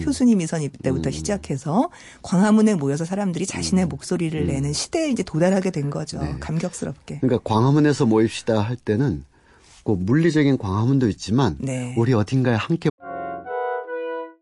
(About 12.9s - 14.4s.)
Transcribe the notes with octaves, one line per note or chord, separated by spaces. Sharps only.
C2 F2 C#4 F#4 C5 F5
G#4 A#4 B4 E5 F#5
E4 B4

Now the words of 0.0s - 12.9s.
효순이 미선 때부터 음. 시작해서 광화문에 모여서 사람들이 자신의 음. 목소리를 음. 내는 시대에 이제 도달하게 된 거죠. 네. 감격스럽게. 그러니까 광화문에서 모입시다 할 때는 그 물리적인 광화문도 있지만 네. 우리 어딘가에 함께